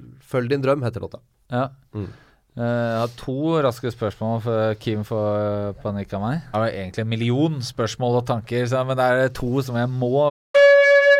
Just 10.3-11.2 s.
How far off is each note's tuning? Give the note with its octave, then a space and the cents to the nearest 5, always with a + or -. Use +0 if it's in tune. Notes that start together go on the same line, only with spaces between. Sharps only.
C#5 +30